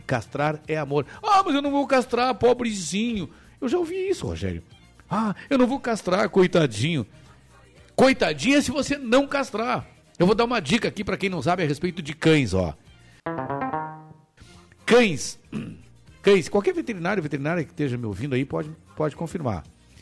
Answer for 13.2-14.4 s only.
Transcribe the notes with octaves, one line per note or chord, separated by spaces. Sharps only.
E3
C3
C#3
C4
D#3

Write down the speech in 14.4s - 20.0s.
Cães, cães, qualquer veterinário, veterinária que esteja me ouvindo aí pode, pode confirmar.